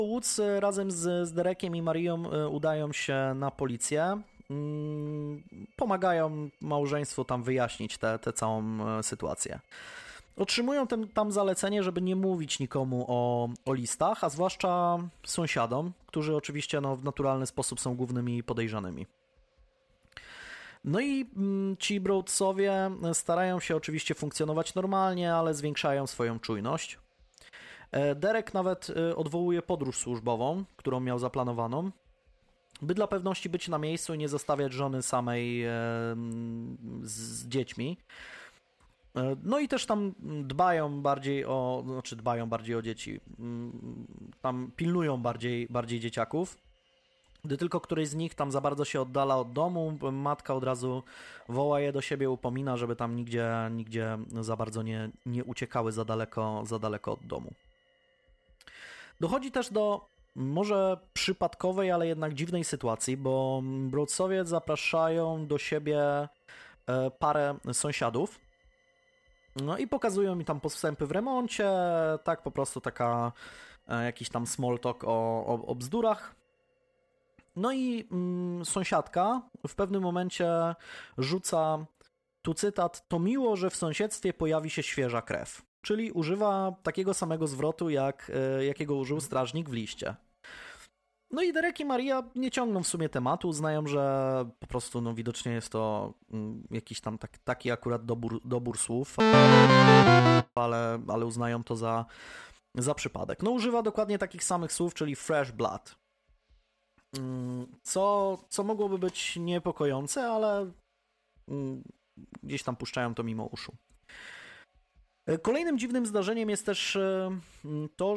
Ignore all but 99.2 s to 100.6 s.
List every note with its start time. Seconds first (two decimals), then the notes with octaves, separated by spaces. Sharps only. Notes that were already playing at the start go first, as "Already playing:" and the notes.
Already playing: A3
99.33 C3 D5
99.52 B4
99.69 G3 C5
99.87 A4
100.06 B2 F4
100.26 E4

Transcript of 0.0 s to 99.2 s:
Woods e, razem z, z Derekiem i Marią e, udają się na policję. Mm, pomagają małżeństwu tam wyjaśnić tę całą sytuację. Otrzymują ten, tam zalecenie, żeby nie mówić nikomu o, o listach, a zwłaszcza sąsiadom, którzy oczywiście no, w naturalny sposób są głównymi podejrzanymi. No i mm, ci Broadsowie starają się oczywiście funkcjonować normalnie, ale zwiększają swoją czujność. E, Derek nawet e, odwołuje podróż służbową, którą miał zaplanowaną, by dla pewności być na miejscu i nie zostawiać żony samej e, z dziećmi. No i też tam dbają bardziej o, znaczy dbają bardziej o dzieci, tam pilnują bardziej, bardziej dzieciaków. Gdy tylko któryś z nich tam za bardzo się oddala od domu, matka od razu woła je do siebie, upomina, żeby tam nigdzie, nigdzie za bardzo nie, nie uciekały za daleko, za daleko od domu. Dochodzi też do może przypadkowej, ale jednak dziwnej sytuacji, bo Broadsowie zapraszają do siebie e, parę sąsiadów. No i pokazują mi tam postępy w remoncie, tak po prostu taka e, jakiś tam small talk o, o, o bzdurach. No i mm, sąsiadka w pewnym momencie rzuca tu cytat: To miło, że w sąsiedztwie pojawi się świeża krew czyli używa takiego samego zwrotu, jak, e, jakiego użył strażnik w liście. No i Derek i Maria nie ciągną w sumie tematu, uznają, że po prostu no, widocznie jest to mm, jakiś tam tak, taki akurat dobór, dobór słów,